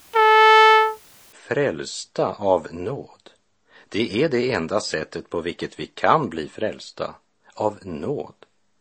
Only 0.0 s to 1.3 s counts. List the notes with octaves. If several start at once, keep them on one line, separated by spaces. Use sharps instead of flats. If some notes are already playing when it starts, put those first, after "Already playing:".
A4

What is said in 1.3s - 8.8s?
frälsta av nåd. Det är det enda sättet på vilket vi kan bli frälsta, av nåd.